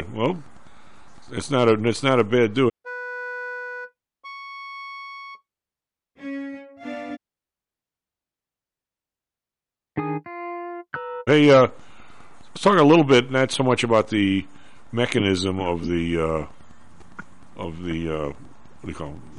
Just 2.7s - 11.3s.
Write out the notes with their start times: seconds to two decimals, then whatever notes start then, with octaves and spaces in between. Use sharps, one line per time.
2.85 B4
4.24 C#6
6.19 C#4
6.79 B3 D4 F5
9.97 D#3 D4 G#4 G#5 D#6
10.26 F4
10.94 B4 A#5 E6 F#6